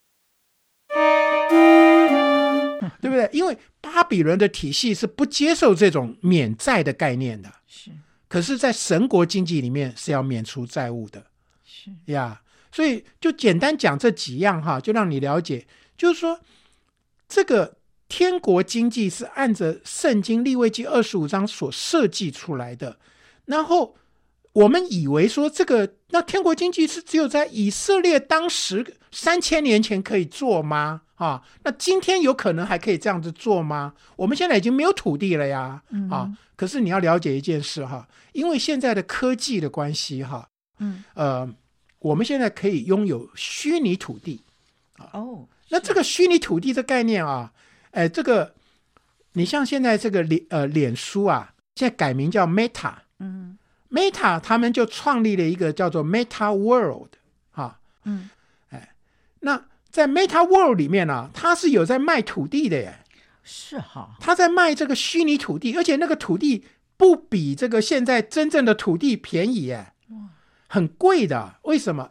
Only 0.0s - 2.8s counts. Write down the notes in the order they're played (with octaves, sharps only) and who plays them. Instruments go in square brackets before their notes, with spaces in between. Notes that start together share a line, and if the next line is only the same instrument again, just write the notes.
[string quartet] D#4 D5
[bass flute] E4 [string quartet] D#5 F5 G5
[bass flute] C#4 [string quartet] D5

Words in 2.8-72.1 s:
对不对？因为巴比伦的体系是不接受这种免债的概念的。是，可是，在神国经济里面是要免除债务的。是呀，所以就简单讲这几样哈，就让你了解，就是说这个天国经济是按着圣经利未记二十五章所设计出来的，然后。我们以为说这个那天国经济是只有在以色列当时三千年前可以做吗？啊，那今天有可能还可以这样子做吗？我们现在已经没有土地了呀，啊，可是你要了解一件事哈，因为现在的科技的关系哈，嗯，呃，我们现在可以拥有虚拟土地，啊，哦，那这个虚拟土地的概念啊，哎，这个 你像现在这个脸呃脸书啊，现在改名叫 Meta，嗯。Meta 他们就创立了一个叫做 Meta World，哈，嗯，哎，那在 Meta World 里面呢、啊，他是有在卖土地的耶，是哈，他在卖这个虚拟土地，而且那个土地不比这个现在真正的土地便宜耶，哇，很贵的。为什么？